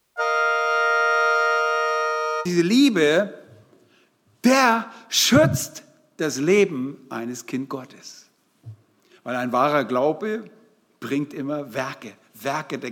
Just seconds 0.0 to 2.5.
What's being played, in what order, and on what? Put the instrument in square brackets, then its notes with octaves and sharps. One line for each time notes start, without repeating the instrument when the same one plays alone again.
[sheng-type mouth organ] A#4 D#5 [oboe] F5